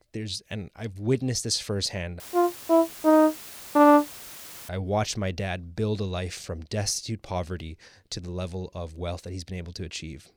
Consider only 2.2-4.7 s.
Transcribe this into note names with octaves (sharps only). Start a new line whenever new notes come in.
F4
E4
D#4
D4